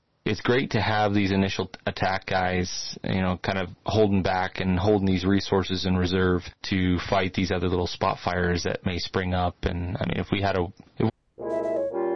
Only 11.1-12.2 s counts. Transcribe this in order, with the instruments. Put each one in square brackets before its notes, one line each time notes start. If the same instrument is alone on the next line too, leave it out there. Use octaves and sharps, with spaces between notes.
[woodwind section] C2 A#2 G#3 E4
[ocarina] E5
E5
C#5
[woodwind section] A#2 G3 C#4 F4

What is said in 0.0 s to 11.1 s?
it's great to have these initial attack guys, you know, kind of holding back and holding these resources in reserve to fight these other little spot fires that may spring up. And I mean, if we had a if